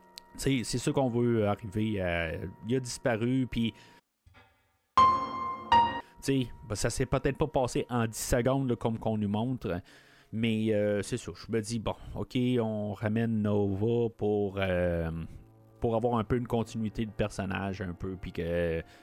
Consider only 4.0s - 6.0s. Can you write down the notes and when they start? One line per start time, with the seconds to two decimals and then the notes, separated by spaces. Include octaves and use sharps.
4.97 C6
5.72 A#5